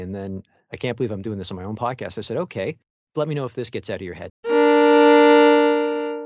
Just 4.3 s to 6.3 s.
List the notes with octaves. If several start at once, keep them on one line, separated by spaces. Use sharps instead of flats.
D4 A#4